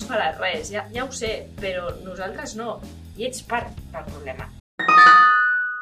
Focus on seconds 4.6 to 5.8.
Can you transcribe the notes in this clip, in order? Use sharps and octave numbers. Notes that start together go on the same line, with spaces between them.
A#6
D#6
A6
F#6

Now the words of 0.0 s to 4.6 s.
ens faràs res, ja, ja ho sé, però nosaltres no, i ets part del problema.